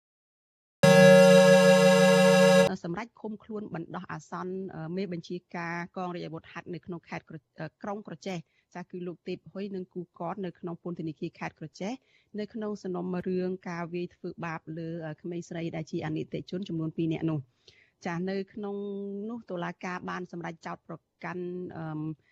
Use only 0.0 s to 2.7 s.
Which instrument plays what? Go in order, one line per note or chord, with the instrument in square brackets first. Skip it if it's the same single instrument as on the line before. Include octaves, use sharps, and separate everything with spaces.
[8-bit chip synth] D#3 F#3 C#5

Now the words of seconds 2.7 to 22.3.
សម្រេចឃុំខ្លួនបណ្ដោះអាសន្នមេបញ្ជាការកងរាជអាវុធហត្ថនៅក្នុងខេត្តក្រុងក្រចេះចាគឺលោកទេពហ៊ុយនិងគូកតនៅក្នុងពន្ធនាគារខេត្តក្រចេះនៅក្នុងសំណុំរឿងការវាយធ្វើបាបលើ ក្មេងស្រីដែលជាអនិច្ចជនចំនួន2នាក់នោះ ចានៅក្នុងនោះតុលាការបានសម្រេចចោទប្រកាន់អឺ